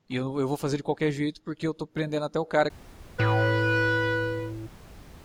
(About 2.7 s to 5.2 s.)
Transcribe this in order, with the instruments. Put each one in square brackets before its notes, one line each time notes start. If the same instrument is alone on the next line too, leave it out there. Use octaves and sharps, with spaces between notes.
[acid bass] A2 [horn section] B4